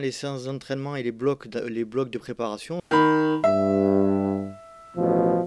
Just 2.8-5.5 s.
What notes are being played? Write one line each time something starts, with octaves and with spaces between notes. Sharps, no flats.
D#3 B5
G2 E5
A1 B2 F3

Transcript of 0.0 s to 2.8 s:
les séances d'entraînement et les blocs, de, les blocs de préparation,